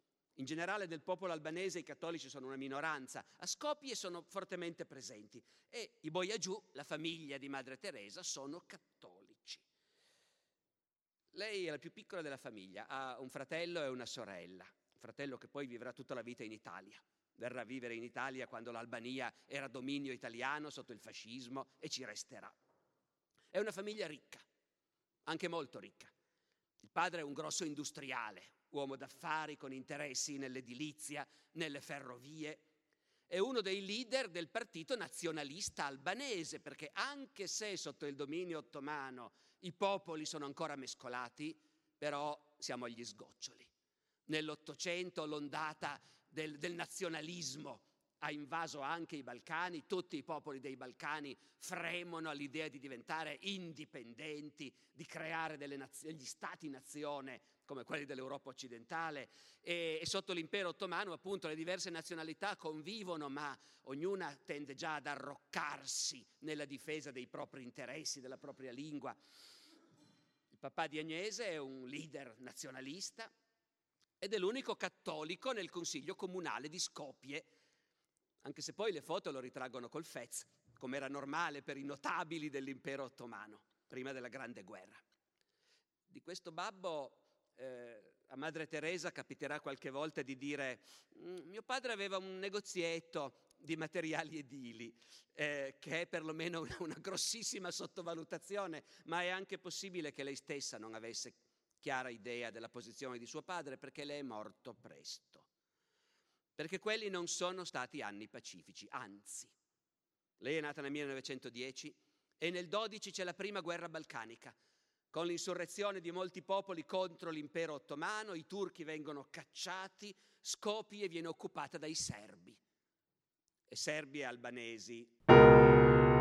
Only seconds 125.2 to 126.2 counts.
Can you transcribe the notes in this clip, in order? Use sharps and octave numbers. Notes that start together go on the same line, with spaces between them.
C#2 B2 G#3 A#4